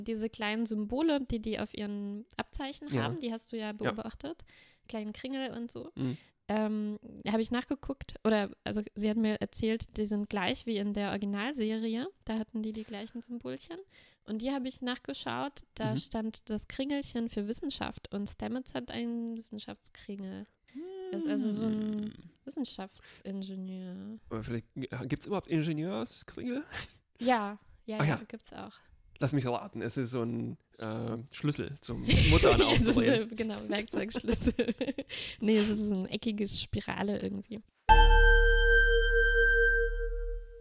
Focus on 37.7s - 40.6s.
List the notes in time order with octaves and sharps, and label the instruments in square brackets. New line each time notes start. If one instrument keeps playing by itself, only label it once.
[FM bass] D1 [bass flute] A#4 [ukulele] A5 [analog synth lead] G6